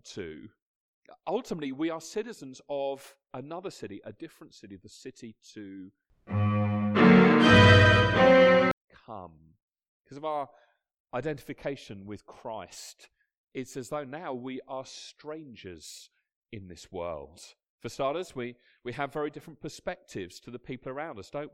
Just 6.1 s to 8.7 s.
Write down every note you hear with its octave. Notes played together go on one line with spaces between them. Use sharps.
G#2
D3 D#3 F#3 A#3
A#1 G2 E4 B4 D#5 G6
F#3 C4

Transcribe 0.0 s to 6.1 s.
to ultimately, we are citizens of another city, a different city, the city to